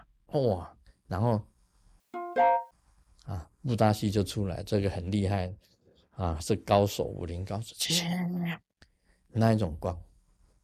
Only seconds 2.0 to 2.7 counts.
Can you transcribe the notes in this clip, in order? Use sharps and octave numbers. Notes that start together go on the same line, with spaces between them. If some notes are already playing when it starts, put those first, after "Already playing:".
F4
C5 F5 A#5